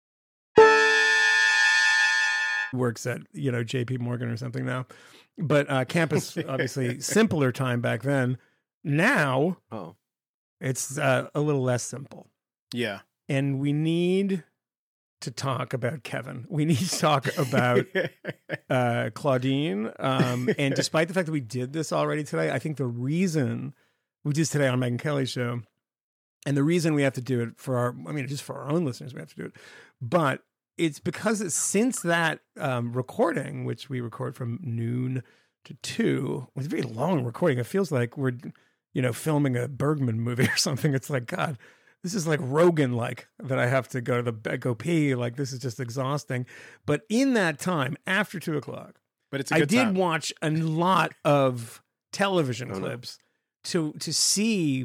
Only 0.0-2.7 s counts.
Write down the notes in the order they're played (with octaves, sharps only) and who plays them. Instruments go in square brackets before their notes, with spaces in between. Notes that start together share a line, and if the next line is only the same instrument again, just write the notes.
[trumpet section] G#3 G#5 A5 [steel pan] A4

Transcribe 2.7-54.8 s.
works at you know J.P. Morgan or something now. But uh, campus, obviously, simpler time back then. Now oh, it's uh, a little less simple Yeah. and we need to talk about Kevin. We need to talk about uh, Claudine. Um, and despite the fact that we did this already today, I think the reason we did today on Megyn Kelly's show. And the reason we have to do it for our, I mean, just for our own listeners, we have to do it. But it's because it's, since that um, recording, which we record from noon to two, it was a very long recording. It feels like we're, you know, filming a Bergman movie or something. It's like, God, this is like Rogan like that I have to go to the go pee. Like this is just exhausting. But in that time, after two o'clock, But it's a I did time. watch a lot of television clips to to see